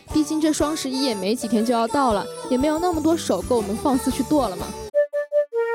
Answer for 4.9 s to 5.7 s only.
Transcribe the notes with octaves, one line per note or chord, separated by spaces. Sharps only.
D5
D5
D5
A#4